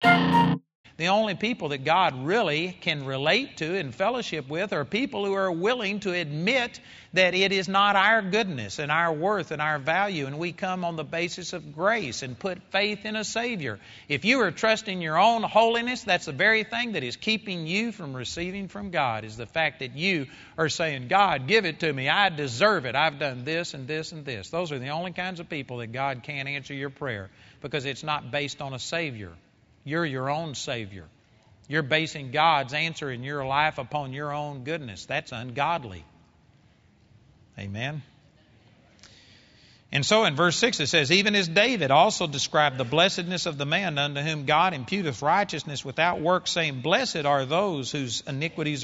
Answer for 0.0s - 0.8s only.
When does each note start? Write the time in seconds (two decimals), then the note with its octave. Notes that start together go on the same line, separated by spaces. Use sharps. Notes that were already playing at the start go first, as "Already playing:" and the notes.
0.04 D3 F3 C4 A#4 F5
0.33 A#5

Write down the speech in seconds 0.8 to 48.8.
The only people that God really can relate to and fellowship with are people who are willing to admit that it is not our goodness and our worth and our value, and we come on the basis of grace and put faith in a Savior. If you are trusting your own holiness, that's the very thing that is keeping you from receiving from God, is the fact that you are saying, God, give it to me. I deserve it. I've done this and this and this. Those are the only kinds of people that God can't answer your prayer because it's not based on a Savior. You're your own Savior. You're basing God's answer in your life upon your own goodness. That's ungodly. Amen. And so in verse 6 it says, Even as David also described the blessedness of the man unto whom God imputeth righteousness without works, saying, Blessed are those whose iniquities